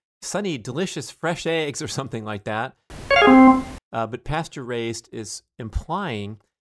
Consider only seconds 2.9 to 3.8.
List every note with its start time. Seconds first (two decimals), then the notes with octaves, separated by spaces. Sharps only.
3.11 C#5
3.16 F5
3.22 G#4
3.27 C4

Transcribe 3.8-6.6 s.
Uh, but pasture raised is implying